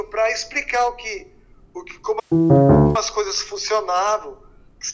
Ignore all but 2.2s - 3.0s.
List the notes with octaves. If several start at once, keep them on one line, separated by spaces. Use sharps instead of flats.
E3
C#3
D2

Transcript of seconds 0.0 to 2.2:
para explicar o que, o que como